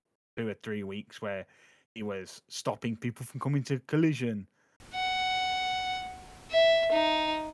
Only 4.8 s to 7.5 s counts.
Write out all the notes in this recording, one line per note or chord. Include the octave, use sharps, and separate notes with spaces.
F#5
E5
D#4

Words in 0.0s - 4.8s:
two or three weeks where he was stopping people from coming to collision,